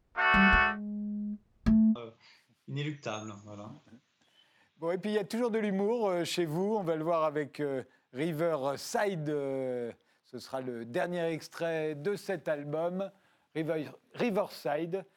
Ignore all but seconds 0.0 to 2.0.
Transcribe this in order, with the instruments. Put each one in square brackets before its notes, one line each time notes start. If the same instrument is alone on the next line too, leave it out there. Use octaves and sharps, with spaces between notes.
[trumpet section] A3 D4 F#4
[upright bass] G3
G#3
A3